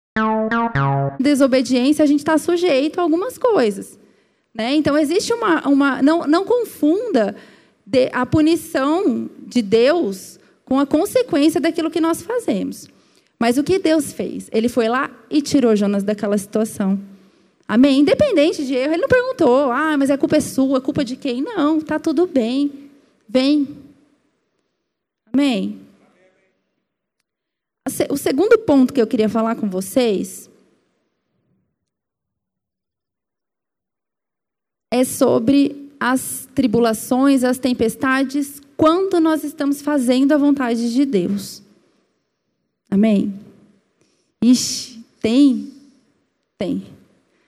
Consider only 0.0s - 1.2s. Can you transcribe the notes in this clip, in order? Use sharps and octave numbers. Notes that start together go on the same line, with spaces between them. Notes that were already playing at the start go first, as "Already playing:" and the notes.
A3
A#3
C#3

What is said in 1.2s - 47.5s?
desobediência, a gente está sujeito a algumas coisas. Né? Então, existe uma. uma não, não confunda a punição de Deus com a consequência daquilo que nós fazemos. Mas o que Deus fez? Ele foi lá e tirou Jonas daquela situação. Amém? Independente de erro, ele não perguntou, ah, mas a culpa é sua, a culpa é de quem? Não, está tudo bem. Vem, Amém? O segundo ponto que eu queria falar com vocês é sobre as tribulações, as tempestades, quando nós estamos fazendo a vontade de Deus. Amém? Ixi, tem? Tem.